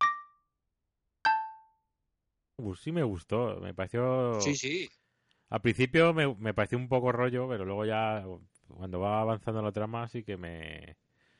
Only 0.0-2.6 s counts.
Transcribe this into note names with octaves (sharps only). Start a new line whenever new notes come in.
D6 A#6
A5 G6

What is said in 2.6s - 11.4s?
sí me gustó me pareció sí sí al principio me, me pareció un poco rollo pero luego ya cuando va avanzando la trama sí que me